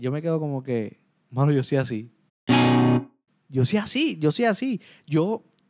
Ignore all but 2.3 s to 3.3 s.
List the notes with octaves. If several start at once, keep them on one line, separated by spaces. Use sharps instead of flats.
B2 C#4 D#4 G#5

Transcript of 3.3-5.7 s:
Yo soy así, yo soy así. Yo, o